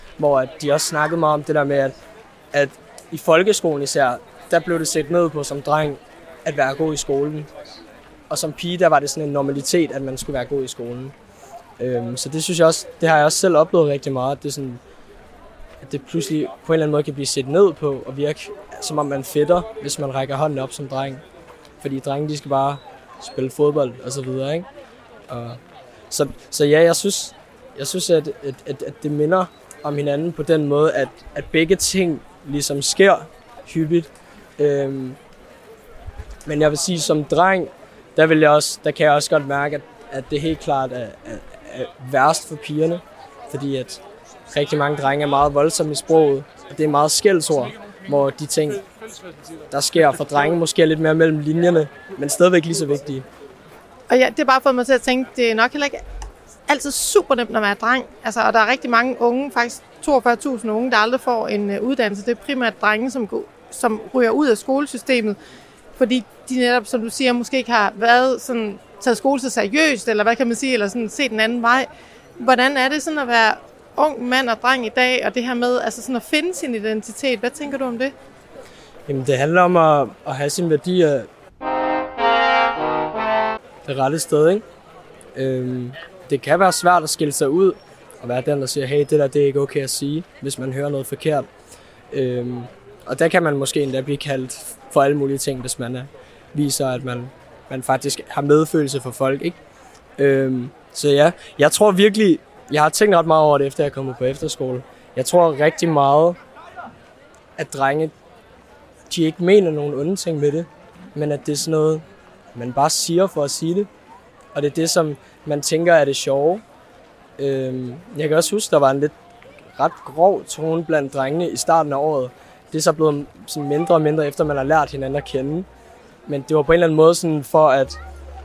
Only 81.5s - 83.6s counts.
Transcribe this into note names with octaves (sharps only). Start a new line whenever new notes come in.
F2 G#2 C3 C4 D#4
A#3 C4 G#4
B2 D#3
C3 A3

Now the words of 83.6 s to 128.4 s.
det rette sted, ikke? Øhm, det kan være svært at skille sig ud, og være den, der siger, hey, det der, det er ikke okay at sige, hvis man hører noget forkert. Øhm, og der kan man måske endda blive kaldt for alle mulige ting, hvis man er, viser, at man, man faktisk har medfølelse for folk. Ikke? Øhm, så ja, jeg tror virkelig, jeg har tænkt ret meget over det, efter jeg er kommet på efterskole. Jeg tror rigtig meget, at drenge, de ikke mener nogen onde ting med det, men at det er sådan noget, man bare siger for at sige det. Og det er det, som man tænker er det sjove. Øhm, jeg kan også huske, der var en lidt ret grov tone blandt drengene i starten af året. Det er så blevet sådan mindre og mindre, efter man har lært hinanden at kende. Men det var på en eller anden måde sådan for at